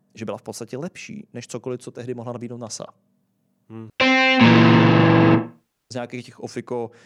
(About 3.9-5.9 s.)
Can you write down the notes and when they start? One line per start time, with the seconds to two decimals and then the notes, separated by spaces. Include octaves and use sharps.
4.01 C4
4.41 A#2 E3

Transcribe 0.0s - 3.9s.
že byla v podstatě lepší, než cokoliv, co tehdy mohla nabídnout NASA. Hmm.